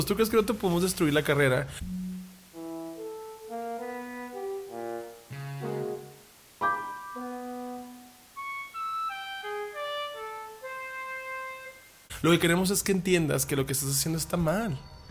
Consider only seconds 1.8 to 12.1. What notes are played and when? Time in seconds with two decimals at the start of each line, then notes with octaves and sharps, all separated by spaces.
1.81 F#3
2.55 E3
2.98 A4
3.50 A#3
3.79 B3
4.34 G4
4.70 A#2
5.32 C#3
5.60 G#3 A#3 F#4
6.61 B5 D6 G6
7.16 B3
8.37 C#6
8.75 E6
9.10 G5
9.44 G#4
9.75 D5
10.16 A4
10.63 C5